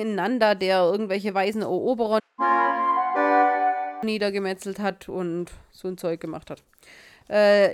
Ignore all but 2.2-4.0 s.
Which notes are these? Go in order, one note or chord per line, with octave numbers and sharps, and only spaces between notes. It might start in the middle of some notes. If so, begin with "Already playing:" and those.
A#3 C#4 F4 A#4 C#5 C6
B5
C6
F#5
D4 G4 B4 D5 F#5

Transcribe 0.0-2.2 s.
in Nanda, der irgendwelche weißen Eroberer